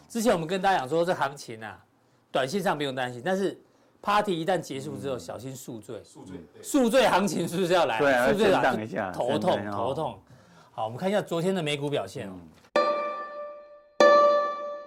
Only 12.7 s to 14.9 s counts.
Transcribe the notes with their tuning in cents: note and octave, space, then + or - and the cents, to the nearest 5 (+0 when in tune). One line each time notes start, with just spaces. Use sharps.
D5 +5
D5 -10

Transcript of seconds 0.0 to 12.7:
之前我们跟大家讲说，这行情啊，短线上不用担心，但是 party 一旦结束之后，小心宿醉。宿醉，宿醉行情是不是要来？对，宿醉涨一下，头痛，头痛。好，我们看一下昨天的美股表现哦。